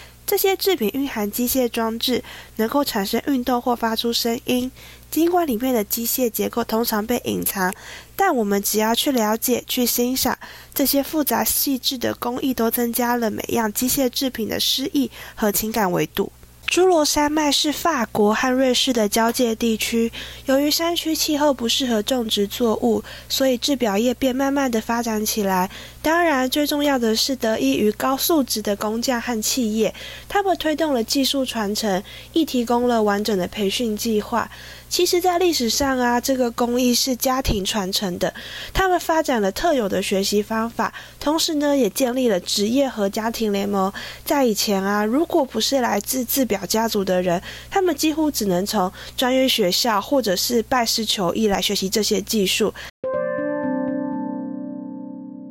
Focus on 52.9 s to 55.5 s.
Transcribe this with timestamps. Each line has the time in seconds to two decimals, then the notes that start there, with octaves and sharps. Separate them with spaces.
53.04 C5
53.13 C3 F3 A#3 D5
53.38 D4
53.62 C3 G3 A#3 C4
53.88 D4
54.12 D3 G3 A#3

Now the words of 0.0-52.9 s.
这些制品蕴含机械装置，能够产生运动或发出声音。尽管里面的机械结构通常被隐藏，但我们只要去了解、去欣赏这些复杂细致的工艺，都增加了每样机械制品的诗意和情感维度。侏罗山脉是法国和瑞士的交界地区。由于山区气候不适合种植作物，所以制表业便慢慢的发展起来。当然，最重要的是得益于高素质的工匠和企业，他们推动了技术传承，亦提供了完整的培训计划。其实，在历史上啊，这个工艺是家庭传承的。他们发展了特有的学习方法，同时呢，也建立了职业和家庭联盟。在以前啊，如果不是来自制表家族的人，他们几乎只能从专业学校或者是拜师求艺来学习这些技术。